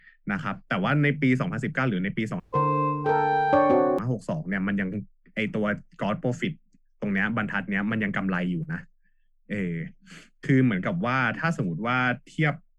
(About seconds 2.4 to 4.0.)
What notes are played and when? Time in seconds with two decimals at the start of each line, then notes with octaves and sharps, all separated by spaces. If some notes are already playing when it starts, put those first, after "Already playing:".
2.54 D3 A#4 C5
3.06 A4 A#4 G5
3.53 D4 C#5 D5
3.70 C4 F#4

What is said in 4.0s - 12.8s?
2562 เนี่ย มันยัง ไอตัว God Profit ตรงเนี้ยบรรทัดเนี้ยมันยังกำไรอยู่นะเออคือเหมือนกับว่าถ้าสมมติว่าเทียบ